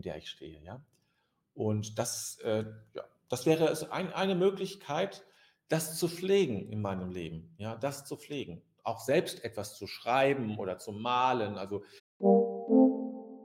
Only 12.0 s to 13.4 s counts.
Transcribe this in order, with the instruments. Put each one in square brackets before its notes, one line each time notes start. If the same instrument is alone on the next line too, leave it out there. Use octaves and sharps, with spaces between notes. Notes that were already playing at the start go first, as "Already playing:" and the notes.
[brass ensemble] G3 A#3
A3 C4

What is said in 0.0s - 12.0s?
der ich stehe. Ja? Und das, äh, ja, das wäre ein, eine Möglichkeit, das zu pflegen in meinem Leben, ja, das zu pflegen. Auch selbst etwas zu schreiben oder zu malen, also